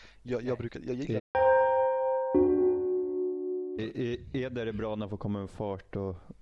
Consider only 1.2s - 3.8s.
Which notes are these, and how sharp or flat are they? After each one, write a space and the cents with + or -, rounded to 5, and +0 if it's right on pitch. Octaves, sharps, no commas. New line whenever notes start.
C5 +0 G5 +15 A#5 +0
D4 +0 F#4 -15